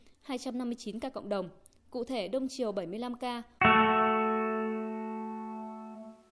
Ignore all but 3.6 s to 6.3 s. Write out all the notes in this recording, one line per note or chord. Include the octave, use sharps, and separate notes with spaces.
A3 F#4